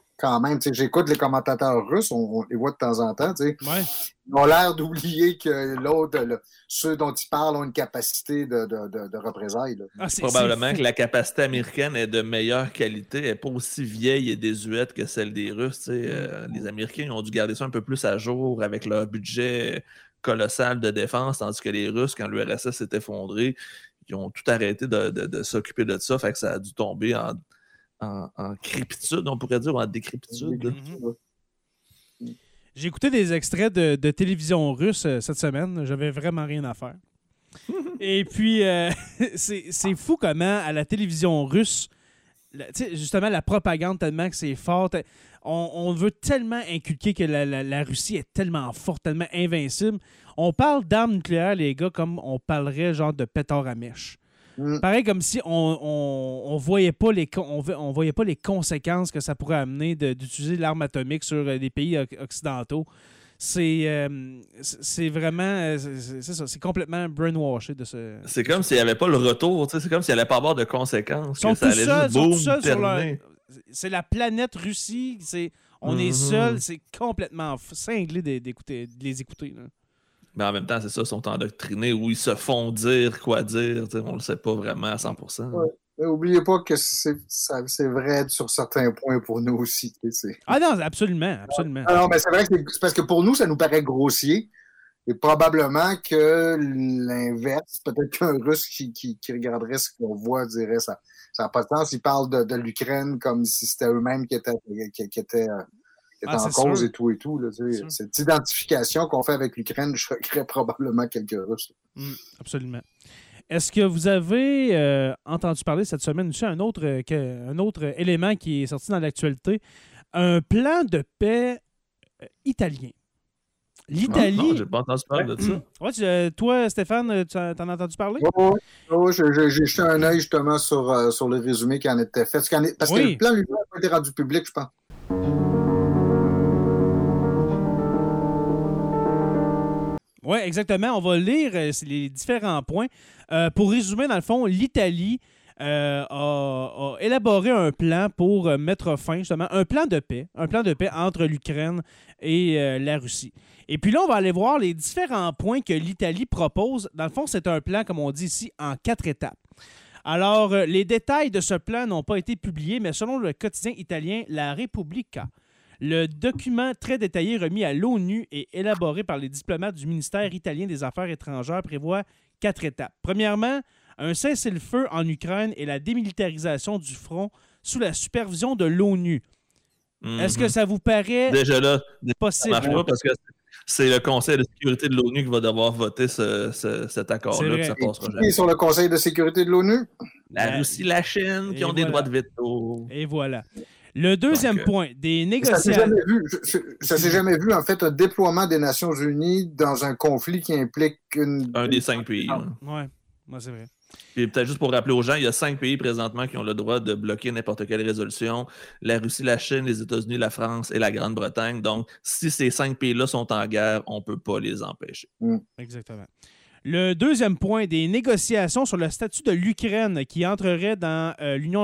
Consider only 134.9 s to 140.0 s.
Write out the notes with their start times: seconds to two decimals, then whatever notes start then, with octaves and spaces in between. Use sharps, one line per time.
135.10 F#2
135.24 D3
135.38 F#3
135.53 A#3
135.67 F#2
135.82 D3
135.95 F#3
136.10 A#3
136.24 F#2
136.38 D3
136.52 F#3
136.65 A#3
136.80 F#2
136.94 D3
137.09 F#3
137.23 A#3
137.37 D#3
137.51 G3
137.65 D4
137.78 A4
137.93 D#3
138.07 G3
138.21 D4
138.35 A4
138.49 D#3
138.64 G3
138.78 D4
138.93 A4
139.06 D#3
139.21 G3
139.34 D4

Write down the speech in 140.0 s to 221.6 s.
Oui, exactement. On va lire euh, les différents points. Euh, pour résumer, dans le fond, l'Italie euh, a, élaboré un plan pour mettre fin, justement, un plan de paix, un plan de paix entre l'Ukraine et la Russie. Et puis là, on va aller voir les différents points que l'Italie propose. Dans le fond, c'est un plan, comme on dit ici, en quatre étapes. Alors, les détails de ce plan n'ont pas été publiés, mais selon le quotidien italien La Repubblica, le document très détaillé remis à l'ONU et élaboré par les diplomates du ministère italien des Affaires étrangères prévoit quatre étapes. Premièrement, un cessez-le-feu en Ukraine et la démilitarisation du front sous la supervision de l'ONU. Est-ce que Mhm. ça vous paraît Déjà là, ça possible? marche pas parce que c'est le Conseil de sécurité de l'ONU qui va devoir voter ce- ce- cet C'est accord-là, ça passera Qui jamais. est sur le Conseil de sécurité de l'ONU? La La- Russie, la Chine, qui Et ont des droits de veto. Et voilà. Le deuxième Donc, point, des négociations. Ça s'est jamais vu, en fait, un déploiement des Nations Unies dans un conflit qui implique une. Un des cinq pays. Ah. là. Ouais, moi c'est vrai. Et peut-être juste pour rappeler aux gens, il y a cinq pays présentement qui ont le droit de bloquer n'importe quelle résolution. La Russie, la Chine, les États-Unis, la France et la Grande-Bretagne. Donc, si ces cinq pays-là sont en guerre, on ne peut pas les empêcher. Exactement. Le deuxième point, des négociations sur le statut de l'Ukraine qui entrerait dans euh, l'Union